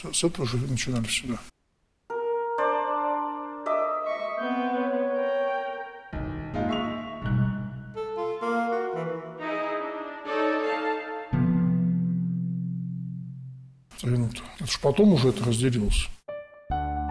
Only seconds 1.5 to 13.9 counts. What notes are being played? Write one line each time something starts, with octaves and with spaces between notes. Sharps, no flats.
A#4
D4 C5 D5
D#5 E5 D6
D#5 E5 C#6
B3 C4 G6
C#5
A#4 G5
B1 D#3 D#4
G#3 A#3 D#4 F4
E5 C#6 F7
G#2 B2 G3 F#6
A4
F4
A#3
F#4
E3
D#4 E4 G#4 D#5
D4
D#4 A4 C#5 D5
D#4 F5 A5
C3 F3 B3